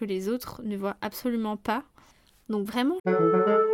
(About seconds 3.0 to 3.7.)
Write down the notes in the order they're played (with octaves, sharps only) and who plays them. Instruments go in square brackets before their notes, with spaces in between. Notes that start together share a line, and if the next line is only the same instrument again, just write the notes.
[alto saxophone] F#3 [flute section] A4
[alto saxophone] E3
F#3
G#3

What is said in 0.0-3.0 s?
les autres ne voient absolument pas. Donc vraiment,